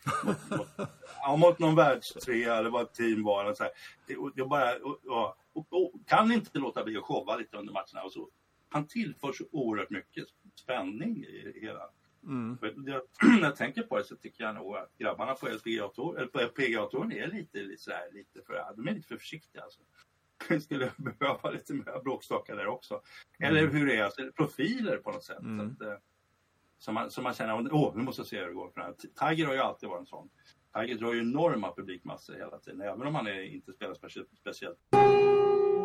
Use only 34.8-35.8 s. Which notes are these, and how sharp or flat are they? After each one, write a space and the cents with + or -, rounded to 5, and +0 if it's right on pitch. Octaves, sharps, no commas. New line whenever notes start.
F#3 +25 G#4 -40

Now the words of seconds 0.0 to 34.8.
mot, mot, ja, mot någon världstrea eller vad team var. Och så här. Det, det bara, och, och, och, kan inte låta bli att showa lite under matcherna och så han tillför så oerhört mycket spänning i hela. Mm. när jag tänker på det så tycker jag nog att grabbarna på PGA-touren är lite, lite, sådär, lite för, de är lite för försiktiga. Alltså. Vi skulle behöva lite mer bråkstakar där också. Eller mm. hur det är, alltså, profiler på något sätt. Mm. Så att, eh, som, man, som man känner, åh, nu måste jag se hur det går. För Tiger har ju alltid varit en sån. Tiger drar ju enorma publikmassor hela tiden, även om han är, inte spelar speciellt, speciellt